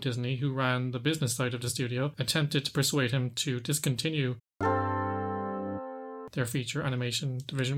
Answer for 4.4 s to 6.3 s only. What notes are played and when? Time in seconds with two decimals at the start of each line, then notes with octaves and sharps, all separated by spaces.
4.61 G2 C4 A4 F5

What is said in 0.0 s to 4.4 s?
Disney, who ran the business side of the studio, attempted to persuade him to discontinue